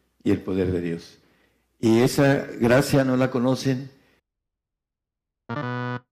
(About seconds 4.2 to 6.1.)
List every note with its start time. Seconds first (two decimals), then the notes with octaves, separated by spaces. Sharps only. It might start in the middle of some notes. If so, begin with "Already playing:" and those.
5.49 A#2
5.56 D3
5.62 B2